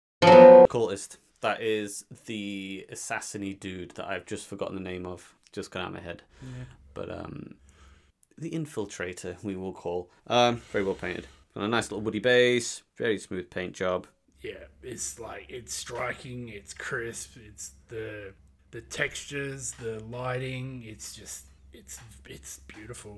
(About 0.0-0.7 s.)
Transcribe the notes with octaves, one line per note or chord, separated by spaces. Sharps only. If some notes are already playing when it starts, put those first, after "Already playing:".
F3 F#3 B3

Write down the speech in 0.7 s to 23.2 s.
Cultist. That is the assassiny dude that I've just forgotten the name of. Just got out of my head. yeah But um the infiltrator we will call. Um very well painted. Got a nice little woody base, very smooth paint job. yeah it's like it's striking it's crisp it's the the textures the lighting it's just it's it's beautiful